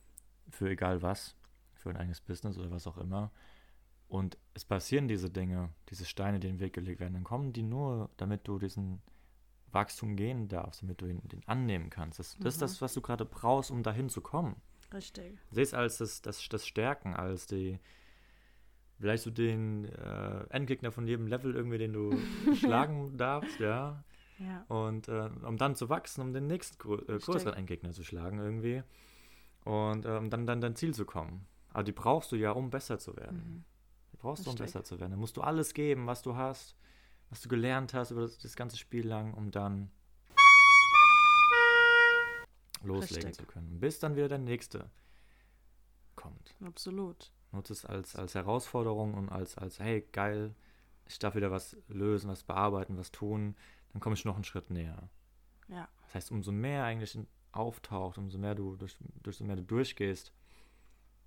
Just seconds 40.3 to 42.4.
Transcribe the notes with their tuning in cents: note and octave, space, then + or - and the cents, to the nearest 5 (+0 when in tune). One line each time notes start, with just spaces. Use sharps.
C#6 +25
D6 +45
A#4 +25